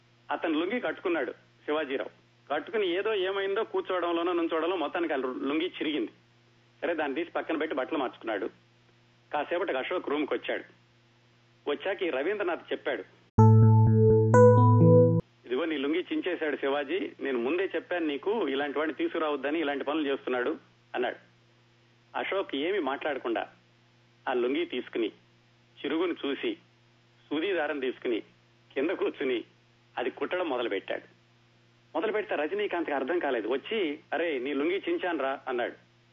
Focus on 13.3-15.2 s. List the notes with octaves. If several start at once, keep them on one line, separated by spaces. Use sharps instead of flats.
A2 A4
A2
A2
A2
A2 B4
B3
E3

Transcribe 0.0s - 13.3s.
అతను లుంగి కట్టుకున్నాడు శివాజీరావు. కట్టుకుని ఏదో ఏమైందో కూర్చోవడంలోనో నుంచోవడంలో మొత్తానికి లుంగి చిరిగింది. సరే దాన్ని తీసి పక్కన పెట్టి బట్టలు మార్చుకున్నాడు. కాసేపటికి అశోక్ రూమ్కి వచ్చాడు. వచ్చాక ఈ రవీంద్రనాథ్ చెప్పాడు